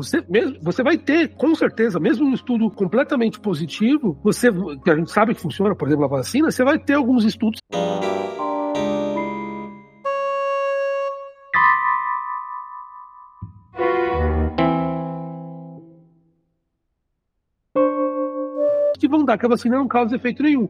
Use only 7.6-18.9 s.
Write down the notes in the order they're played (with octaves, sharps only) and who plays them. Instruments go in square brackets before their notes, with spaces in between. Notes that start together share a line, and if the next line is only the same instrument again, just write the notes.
[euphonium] G2 [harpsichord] F3 B3 D#4 [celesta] G#4 D5 F5
[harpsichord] A#3 E4 G4 [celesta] F#4
[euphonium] D4 [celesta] G5 A#5 C6
[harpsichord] C#2 D#4 G4
[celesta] E4 B5 C7
[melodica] C#5
[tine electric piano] B5 C6 D6 D#6 A6 B6
[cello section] F4 F#4 B4
D#2
[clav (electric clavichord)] E3 C4
[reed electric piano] D4 C5 C#6
[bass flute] D5